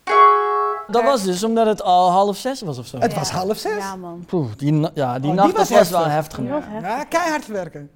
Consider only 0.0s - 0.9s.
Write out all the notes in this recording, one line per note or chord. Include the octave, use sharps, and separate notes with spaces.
F#4 G#4 E5